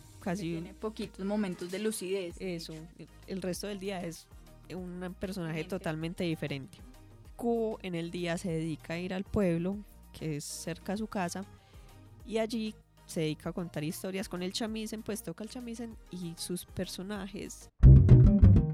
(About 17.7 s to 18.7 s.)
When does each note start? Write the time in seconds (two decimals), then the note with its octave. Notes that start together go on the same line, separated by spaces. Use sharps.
17.83 E1 C2
17.96 F#2
18.09 B2 D#4
18.24 G3 G#3
18.42 G2 F3
18.56 D#3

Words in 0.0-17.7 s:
casi... Tiene poquitos momentos de lucidez. Eso, el resto del día es un personaje totalmente diferente. Kubo en el día se dedica a ir al pueblo, que es cerca a su casa, y allí se dedica a contar historias con el chamisen, pues toca el chamisen y sus personajes